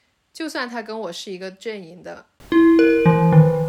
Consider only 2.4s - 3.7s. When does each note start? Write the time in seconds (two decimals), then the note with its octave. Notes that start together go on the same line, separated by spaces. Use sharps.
2.52 E4
2.79 A#4
3.06 E3
3.32 D#3